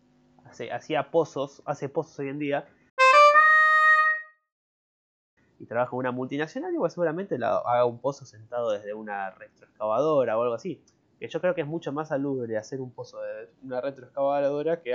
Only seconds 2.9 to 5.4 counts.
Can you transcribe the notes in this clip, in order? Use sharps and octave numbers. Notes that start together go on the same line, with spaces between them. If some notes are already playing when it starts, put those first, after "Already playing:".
C5
D5
D#5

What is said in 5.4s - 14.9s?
y trabaja en una multinacional, igual seguramente haga un pozo sentado desde una retroexcavadora o algo así. Que yo creo que es mucho más salubre hacer un pozo de una retroexcavadora que